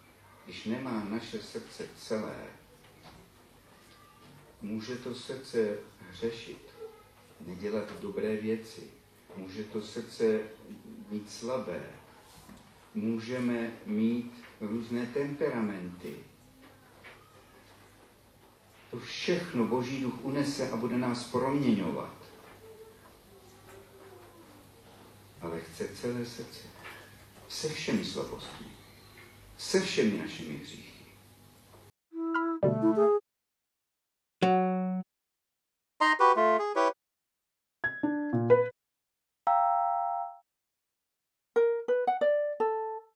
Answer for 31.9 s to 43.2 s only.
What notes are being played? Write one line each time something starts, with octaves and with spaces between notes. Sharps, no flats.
E4
B5 F6
B2 D3 G3 A3
E4
G#4
F#3
D#4 D#5 A#5 C6
F#4 G4 B4
A3 F4
G#4
E4 G4 B4 C#5
G#6
D4
A#2
B4
F5 G5 A#5 E6
A#4
B4
F#5
D5
A4